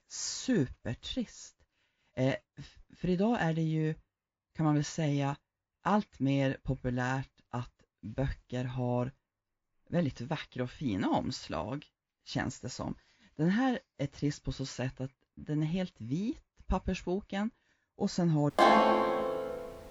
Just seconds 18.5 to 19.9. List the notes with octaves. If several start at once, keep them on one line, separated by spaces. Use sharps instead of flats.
E3 A3 C4 C#4 F4